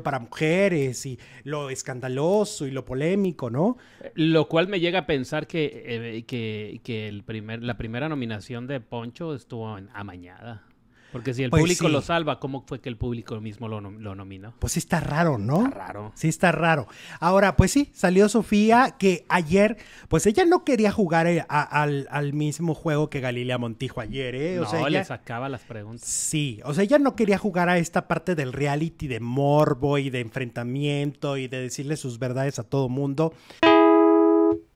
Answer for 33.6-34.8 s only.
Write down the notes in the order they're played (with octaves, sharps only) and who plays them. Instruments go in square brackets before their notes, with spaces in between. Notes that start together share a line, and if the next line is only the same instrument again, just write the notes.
[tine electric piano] E4 G#4